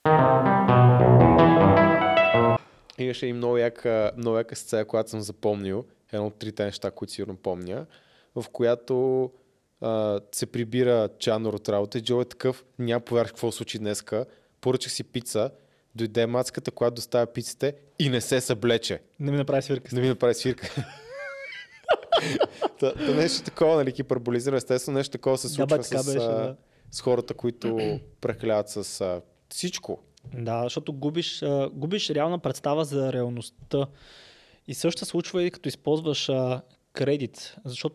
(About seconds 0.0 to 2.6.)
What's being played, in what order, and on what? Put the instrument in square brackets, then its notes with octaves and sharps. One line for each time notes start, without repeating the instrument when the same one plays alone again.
[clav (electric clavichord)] D#3
C3
G3
B2
B1
E2
E3
G2
E4
F#5
E5
A#2